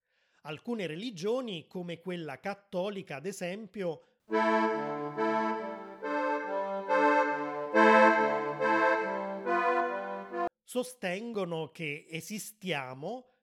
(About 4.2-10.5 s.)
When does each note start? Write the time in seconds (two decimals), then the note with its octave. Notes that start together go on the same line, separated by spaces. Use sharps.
4.30 A3 E4 A4
4.73 D3
5.16 A3 E4 A4
5.59 G3
6.02 D4 A4 C5
6.45 G3
6.88 D4 A4 C5
7.31 D3
7.74 A3 E4 A4 C5
8.17 D3
8.60 A3 E4 A4 C5
9.03 G3
9.46 B3 F4 B4
9.88 G3
10.31 B3 F4